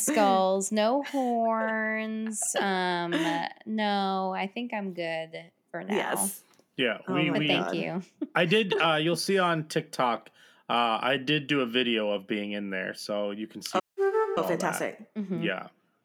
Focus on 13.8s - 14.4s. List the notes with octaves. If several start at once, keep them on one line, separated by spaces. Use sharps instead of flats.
G4
A4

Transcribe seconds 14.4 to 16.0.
all that. fantastic. Mhm. Yeah.